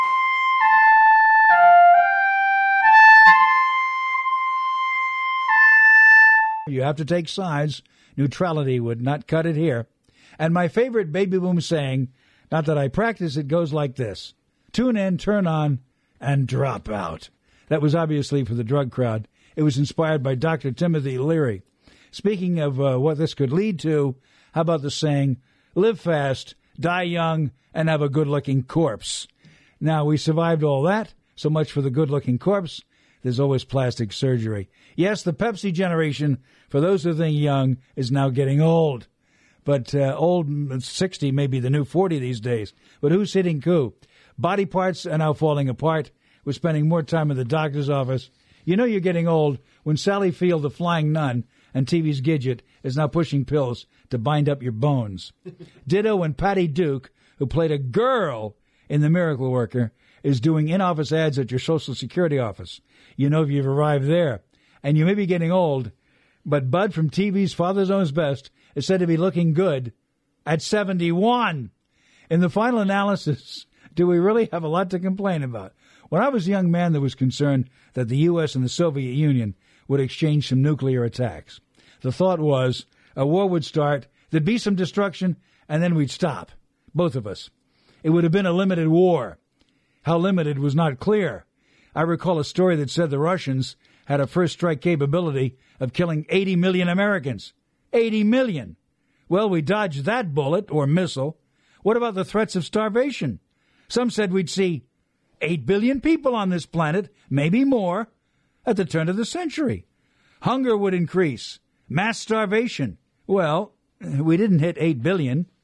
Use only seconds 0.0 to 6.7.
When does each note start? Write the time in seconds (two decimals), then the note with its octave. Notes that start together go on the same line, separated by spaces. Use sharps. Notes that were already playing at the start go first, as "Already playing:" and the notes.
Already playing: C6
0.61 A5
1.50 F5
1.94 G5
2.83 A5
3.27 C6
4.16 C6
5.49 A5